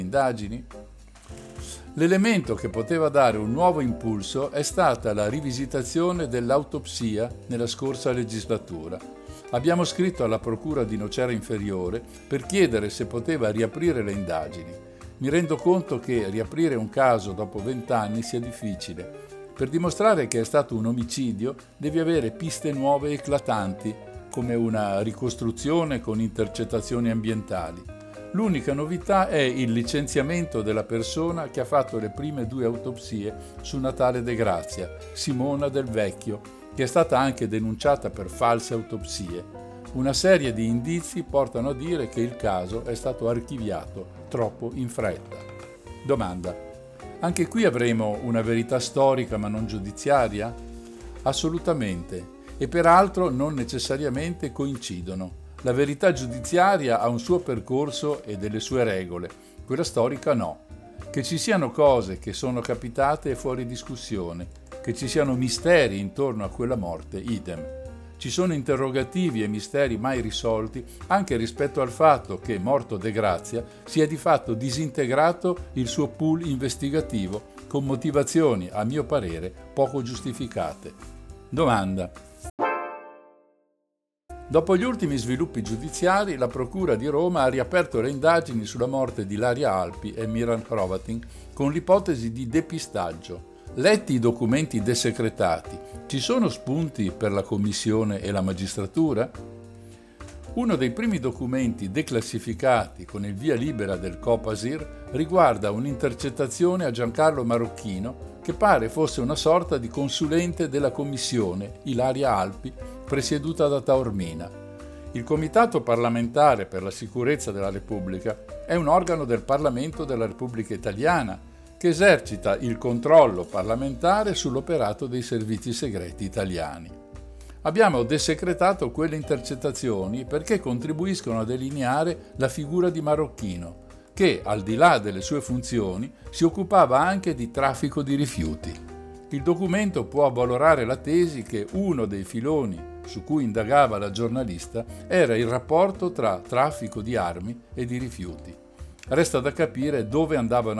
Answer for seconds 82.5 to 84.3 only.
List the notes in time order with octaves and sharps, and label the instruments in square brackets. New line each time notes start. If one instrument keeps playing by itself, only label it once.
[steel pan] D4 F4 G#4 A4 C5 G5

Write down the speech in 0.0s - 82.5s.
indagini? L'elemento che poteva dare un nuovo impulso è stata la rivisitazione dell'autopsia nella scorsa legislatura. Abbiamo scritto alla Procura di Nocera Inferiore per chiedere se poteva riaprire le indagini. Mi rendo conto che riaprire un caso dopo vent'anni sia difficile. Per dimostrare che è stato un omicidio devi avere piste nuove eclatanti, come una ricostruzione con intercettazioni ambientali. L'unica novità è il licenziamento della persona che ha fatto le prime due autopsie su Natale De Grazia, Simona Del Vecchio, che è stata anche denunciata per false autopsie. Una serie di indizi portano a dire che il caso è stato archiviato troppo in fretta. Domanda. Anche qui avremo una verità storica ma non giudiziaria? Assolutamente, e peraltro non necessariamente coincidono. La verità giudiziaria ha un suo percorso e delle sue regole, quella storica no. Che ci siano cose che sono capitate è fuori discussione, che ci siano misteri intorno a quella morte, idem. Ci sono interrogativi e misteri mai risolti anche rispetto al fatto che, morto De Grazia, sia di fatto disintegrato il suo pool investigativo con motivazioni, a mio parere, poco giustificate. Domanda.